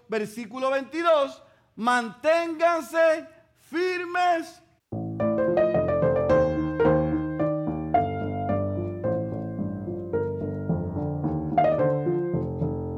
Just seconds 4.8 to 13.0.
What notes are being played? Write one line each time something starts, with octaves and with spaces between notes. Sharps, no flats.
A1
A2 D5
C5
F3
D#5
F1 D#5
D5
F1 C5
D5
D#2 C5
D#3
A#4
D#2 C5
D#3
D#3 D5
D#2
G1 F5
G1
G2 D5
F3
A1 C5
A1
G2
F3
G1 A#4
G1
F2
D3
D#2
D#2
F5
D#5
D5
D3 C5
F3
F1
F1